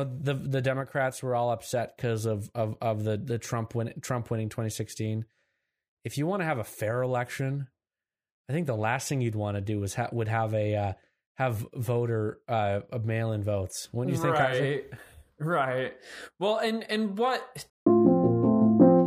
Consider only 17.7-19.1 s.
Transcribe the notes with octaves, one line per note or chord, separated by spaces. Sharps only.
A2 F4
F3 C4
A#2
A3 C4
A2
F3 C4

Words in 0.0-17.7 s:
the the Democrats were all upset because of, of of the the Trump win, Trump winning 2016. If you want to have a fair election, I think the last thing you'd want to do is ha- would have a uh, have voter uh, mail-in votes. Wouldn't you think? Right. Right. Well, and and what